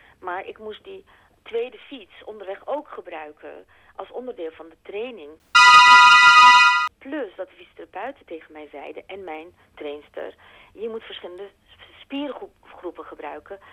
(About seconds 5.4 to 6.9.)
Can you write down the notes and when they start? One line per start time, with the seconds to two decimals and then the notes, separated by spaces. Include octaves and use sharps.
5.55 B5 D#6 F6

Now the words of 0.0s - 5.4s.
Maar ik moest die tweede fiets onderweg ook gebruiken als onderdeel van de training.